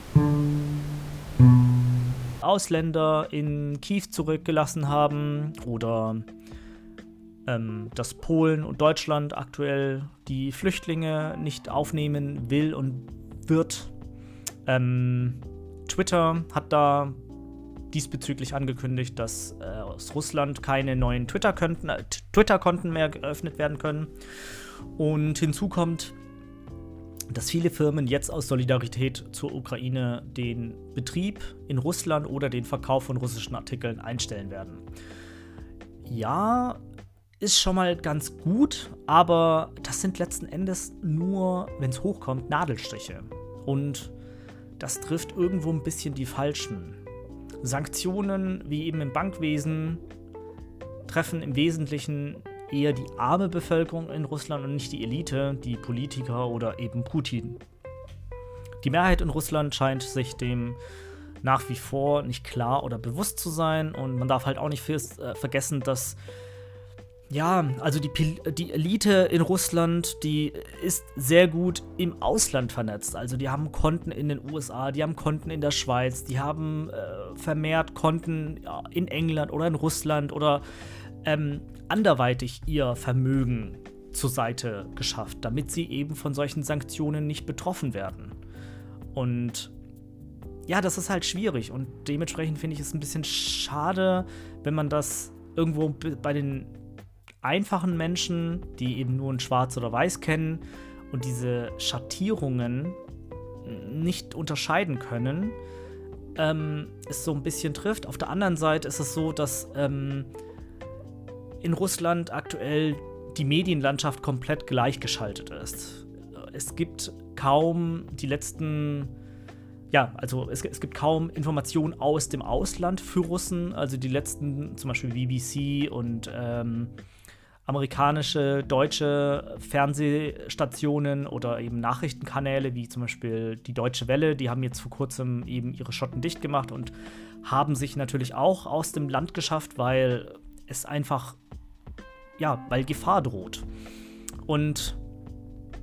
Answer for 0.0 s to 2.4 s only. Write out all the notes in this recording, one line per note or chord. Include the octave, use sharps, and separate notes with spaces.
D3
B2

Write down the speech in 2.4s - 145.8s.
Ausländer in Kiew zurückgelassen haben oder ähm, dass Polen und Deutschland aktuell die Flüchtlinge nicht aufnehmen will und wird. Ähm, Twitter hat da diesbezüglich angekündigt, dass äh, aus Russland keine neuen Twitter-Konten äh, Twitter mehr geöffnet werden können. Und hinzu kommt, dass viele Firmen jetzt aus Solidarität zur Ukraine den Betrieb in Russland oder den Verkauf von russischen Artikeln einstellen werden. Ja, ist schon mal ganz gut, aber das sind letzten Endes nur, wenn es hochkommt, Nadelstriche. Und das trifft irgendwo ein bisschen die falschen. Sanktionen, wie eben im Bankwesen, treffen im Wesentlichen eher die arme Bevölkerung in Russland und nicht die Elite, die Politiker oder eben Putin. Die Mehrheit in Russland scheint sich dem nach wie vor nicht klar oder bewusst zu sein und man darf halt auch nicht äh, vergessen, dass ja, also die, die Elite in Russland, die ist sehr gut im Ausland vernetzt. Also die haben Konten in den USA, die haben Konten in der Schweiz, die haben äh, vermehrt Konten in England oder in Russland oder ähm, anderweitig ihr Vermögen zur Seite geschafft, damit sie eben von solchen Sanktionen nicht betroffen werden. Und ja, das ist halt schwierig und dementsprechend finde ich es ein bisschen schade, wenn man das irgendwo bei den einfachen Menschen, die eben nur ein Schwarz oder Weiß kennen und diese Schattierungen nicht unterscheiden können, ähm, es so ein bisschen trifft. Auf der anderen Seite ist es so, dass ähm, in Russland aktuell die Medienlandschaft komplett gleichgeschaltet ist. Es gibt kaum die letzten ja, also es, es, gibt kaum Informationen aus dem Ausland für Russen. Also die letzten, zum Beispiel BBC und ähm, amerikanische, deutsche Fernsehstationen oder eben Nachrichtenkanäle, wie zum Beispiel die Deutsche Welle, die haben jetzt vor kurzem eben ihre Schotten dicht gemacht und haben sich natürlich auch aus dem Land geschafft, weil es einfach, ja, weil Gefahr droht. Und